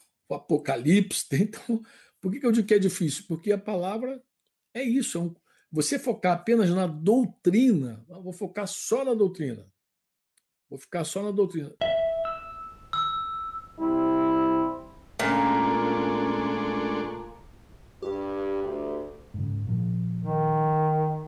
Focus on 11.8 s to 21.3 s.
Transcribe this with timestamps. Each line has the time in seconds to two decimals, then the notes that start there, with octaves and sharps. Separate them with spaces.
11.81 E5
12.25 E6
12.93 E6
13.80 C3 G3 C4 E4
15.19 A#2 G#3 A3 C#4 D4
18.02 G2 G4
18.64 D2
19.34 G#2 C#3
19.67 A#2 F3
20.21 D#3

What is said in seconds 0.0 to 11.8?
o apocalipse. Tem, então, por que, que eu digo que é difícil? Porque a palavra é isso. É um, você focar apenas na doutrina, vou focar só na doutrina. Vou ficar só na doutrina.